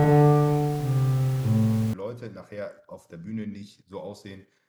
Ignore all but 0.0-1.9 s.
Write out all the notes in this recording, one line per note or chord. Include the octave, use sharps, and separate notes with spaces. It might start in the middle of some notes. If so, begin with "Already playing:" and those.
Already playing: D3
C3
A2